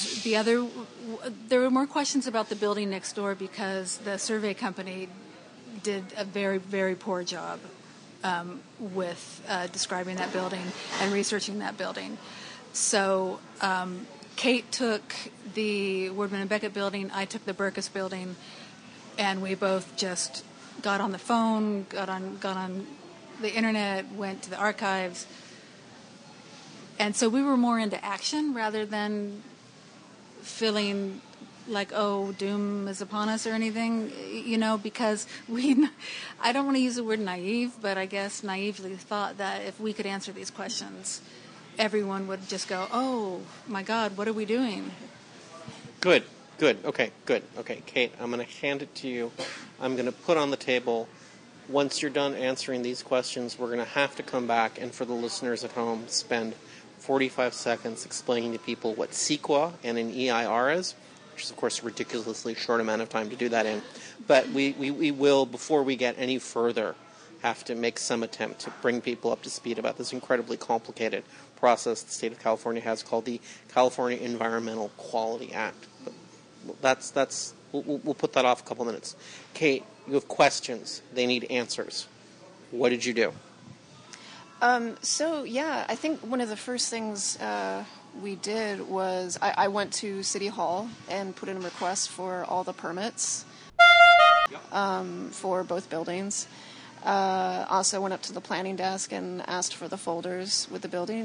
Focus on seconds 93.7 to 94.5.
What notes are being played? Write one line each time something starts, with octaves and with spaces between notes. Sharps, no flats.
F5
F5
D#5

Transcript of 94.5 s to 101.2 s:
um, for both buildings. Uh, also went up to the planning desk and asked for the folders with the building